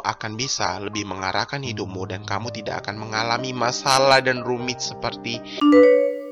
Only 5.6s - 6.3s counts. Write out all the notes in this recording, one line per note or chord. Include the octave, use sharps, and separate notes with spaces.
D4
B4
C#5